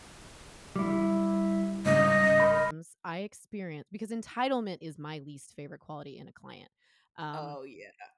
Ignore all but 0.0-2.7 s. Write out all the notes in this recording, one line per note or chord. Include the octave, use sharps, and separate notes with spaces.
G3 E4
G#2 C#3 G3 D#5
A#4 B5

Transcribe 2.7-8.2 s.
Sometimes I experience because entitlement is my least favorite quality in a client. Um Oh, yeah.